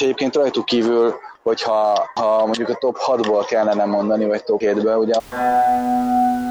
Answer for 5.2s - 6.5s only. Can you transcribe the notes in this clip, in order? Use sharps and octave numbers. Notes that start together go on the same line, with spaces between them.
B2 B3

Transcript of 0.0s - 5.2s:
egyébként rajtuk kívül hogyha ha mondjuk a top 6-ból kellene mondani, vagy top 7-ből, ugye